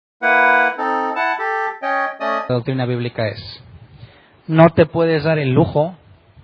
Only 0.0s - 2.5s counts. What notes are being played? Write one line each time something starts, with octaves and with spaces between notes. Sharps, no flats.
A#3 E4 B4 F#5
C4 D#4 A4
E4 F#5 A5
G4 A4
C#4 C#5 D#5 G5
A3 C#4 D5 D#5 D#6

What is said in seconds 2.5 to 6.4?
doctrina bíblica es. No te puedes dar el lujo